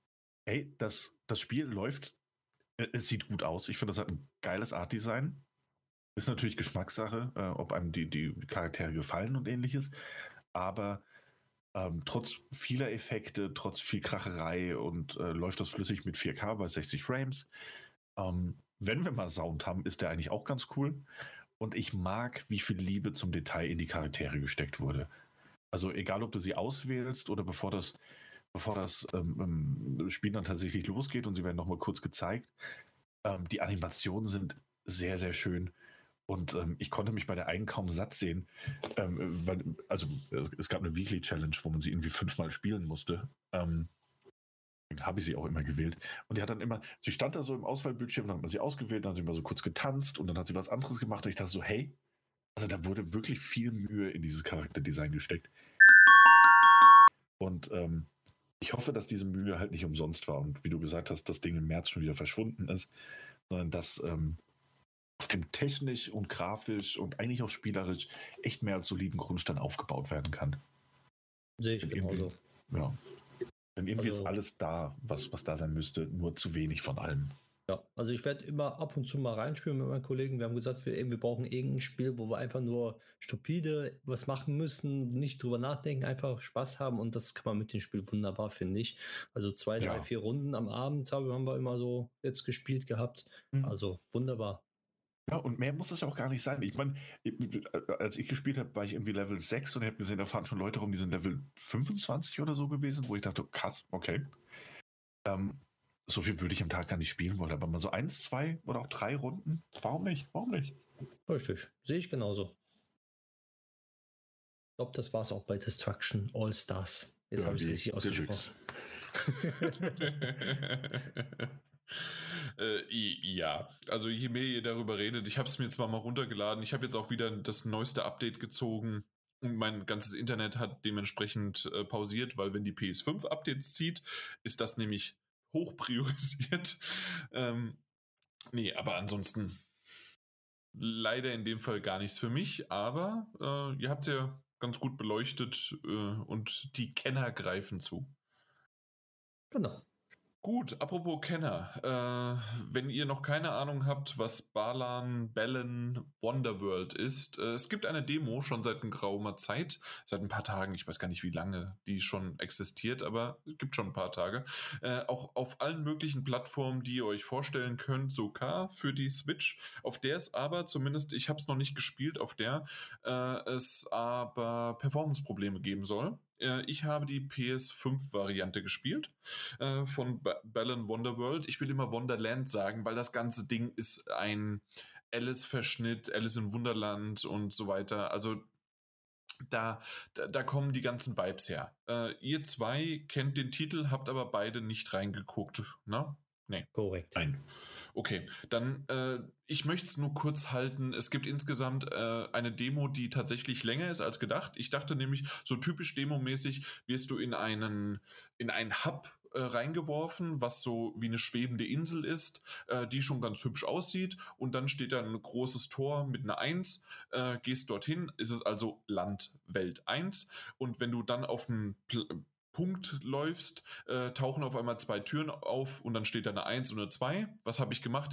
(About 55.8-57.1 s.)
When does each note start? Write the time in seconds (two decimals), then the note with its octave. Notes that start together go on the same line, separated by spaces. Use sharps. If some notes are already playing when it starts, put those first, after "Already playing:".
Already playing: G6 A6
55.89 F#6
56.07 C#6
56.26 A#5
56.44 F6
56.63 C#6
56.82 C#6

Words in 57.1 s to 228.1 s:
Und ähm, ich hoffe, dass diese Mühe halt nicht umsonst war. Und wie du gesagt hast, das Ding im März schon wieder verschwunden ist, sondern dass ähm, auf dem technisch und grafisch und eigentlich auch spielerisch echt mehr als soliden Grundstein aufgebaut werden kann. Sehe ich genauso. Ja. Denn irgendwie also, ist alles da, was, was da sein müsste, nur zu wenig von allem. Ja, also ich werde immer ab und zu mal reinspielen mit meinen Kollegen. Wir haben gesagt, wir, wir brauchen irgendein Spiel, wo wir einfach nur stupide was machen müssen, nicht drüber nachdenken, einfach Spaß haben und das kann man mit dem Spiel wunderbar, finde ich. Also zwei, drei, ja. vier Runden am Abend haben wir immer so jetzt gespielt gehabt. Mhm. Also wunderbar. Ja, und mehr muss es ja auch gar nicht sein. Ich meine, als ich gespielt habe, war ich irgendwie Level 6 und habe gesehen, da fahren schon Leute rum, die sind Level 25 oder so gewesen, wo ich dachte, krass, okay. Ähm, so viel würde ich am Tag gar nicht spielen wollen, aber mal so eins, zwei oder auch drei Runden, warum nicht? Warum nicht? Richtig, sehe ich genauso. Ich glaube, das war es auch bei Destruction All Stars. Jetzt ja, habe ich es richtig ausgesprochen. Äh, ja, also je mehr ihr darüber redet, ich habe es mir zwar mal runtergeladen, ich habe jetzt auch wieder das neueste Update gezogen und mein ganzes Internet hat dementsprechend äh, pausiert, weil wenn die PS5 Updates zieht, ist das nämlich hoch priorisiert. ähm, nee, aber ansonsten leider in dem Fall gar nichts für mich, aber äh, ihr habt ja ganz gut beleuchtet äh, und die Kenner greifen zu. Genau. Gut, apropos Kenner, äh, wenn ihr noch keine Ahnung habt, was Balan Bellen Wonderworld ist, äh, es gibt eine Demo schon seit einer Zeit, seit ein paar Tagen, ich weiß gar nicht, wie lange die schon existiert, aber es gibt schon ein paar Tage, äh, auch auf allen möglichen Plattformen, die ihr euch vorstellen könnt, sogar für die Switch, auf der es aber, zumindest ich habe es noch nicht gespielt, auf der äh, es aber Performance-Probleme geben soll. Äh, ich habe die PS5-Variante gespielt äh, von Balan Wonderworld. Ich will immer Wonderland sagen, weil das ganze Ding ist ein Alice-Verschnitt, Alice in Wunderland und so weiter. Also da, da, da, kommen die ganzen Vibes her. Äh, ihr zwei kennt den Titel, habt aber beide nicht reingeguckt, ne? Nee. Korrekt. Nein. Okay, dann äh, ich möchte es nur kurz halten. Es gibt insgesamt äh, eine Demo, die tatsächlich länger ist als gedacht. Ich dachte nämlich, so typisch demomäßig wirst du in einen in einen Hub äh, reingeworfen, was so wie eine schwebende Insel ist, äh, die schon ganz hübsch aussieht. Und dann steht da ein großes Tor mit einer 1. Äh, gehst dorthin, ist es also Land Welt 1. Und wenn du dann auf einen Pl Punkt läufst, äh, tauchen auf einmal zwei Türen auf und dann steht da eine 1 und eine 2. Was habe ich gemacht?